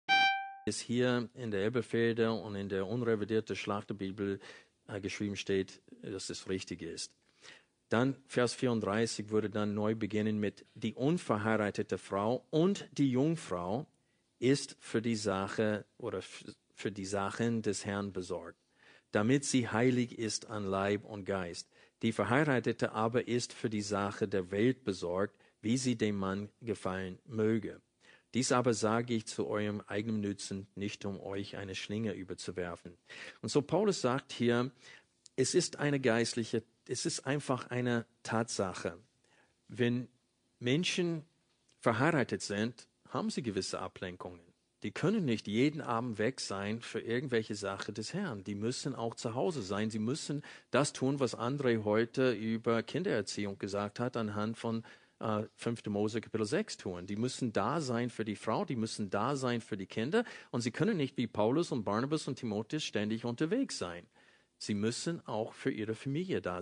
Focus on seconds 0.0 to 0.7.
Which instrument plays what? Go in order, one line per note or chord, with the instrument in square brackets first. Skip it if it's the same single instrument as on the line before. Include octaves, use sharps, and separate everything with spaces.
[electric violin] G5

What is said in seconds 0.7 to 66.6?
es hier in der Elberfelder und in der unrevidierten Schlachterbibel äh, geschrieben steht, dass es richtig ist. Dann Vers 34 würde dann neu beginnen mit die unverheiratete Frau und die Jungfrau ist für die Sache oder für die Sachen des Herrn besorgt, damit sie heilig ist an Leib und Geist. Die Verheiratete aber ist für die Sache der Welt besorgt, wie sie dem Mann gefallen möge. Dies aber sage ich zu eurem eigenen Nützen, nicht um euch eine Schlinge überzuwerfen. Und so Paulus sagt hier, es ist eine geistliche, es ist einfach eine Tatsache. Wenn Menschen verheiratet sind, haben sie gewisse Ablenkungen. Die können nicht jeden Abend weg sein für irgendwelche Sache des Herrn. Die müssen auch zu Hause sein. Sie müssen das tun, was André heute über Kindererziehung gesagt hat, anhand von äh, 5. Mose Kapitel 6 tun. Die müssen da sein für die Frau, die müssen da sein für die Kinder und sie können nicht wie Paulus und Barnabas und Timotheus ständig unterwegs sein. Sie müssen auch für ihre Familie da